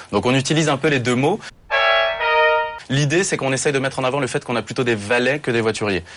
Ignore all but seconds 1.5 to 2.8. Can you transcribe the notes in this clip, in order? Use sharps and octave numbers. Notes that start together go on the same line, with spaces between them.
A#4 C#5 D5 E5 G5 G#5
A#4 D#5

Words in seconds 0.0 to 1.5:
Donc on utilise un peu les deux mots.